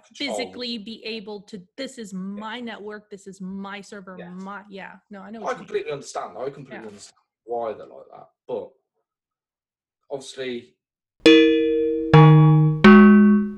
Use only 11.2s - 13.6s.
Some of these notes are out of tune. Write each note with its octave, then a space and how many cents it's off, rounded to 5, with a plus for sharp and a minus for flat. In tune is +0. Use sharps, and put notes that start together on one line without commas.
E4 -30 A#4 +0
D#3 -25 D#4 +10 A#4 +0
G#3 +0 F#4 +0